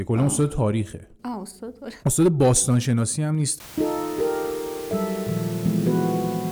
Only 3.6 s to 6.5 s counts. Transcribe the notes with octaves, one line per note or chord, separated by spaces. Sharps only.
D#4 F4 A4
G4 A#4
F#3 G3 A4 E5
A#2 D#3 F3
E3 F3 G#3 B3 C4
E3 F3 B3 F#4 B4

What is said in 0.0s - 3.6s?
کلا استاد تاریخه. آه استاد آره. استاد باستان شناسی هم نیست.